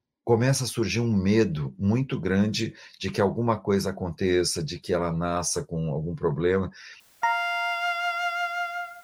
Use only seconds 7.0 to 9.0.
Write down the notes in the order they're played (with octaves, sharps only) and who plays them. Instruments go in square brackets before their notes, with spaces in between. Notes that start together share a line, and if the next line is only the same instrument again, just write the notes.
[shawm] F5 [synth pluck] A#5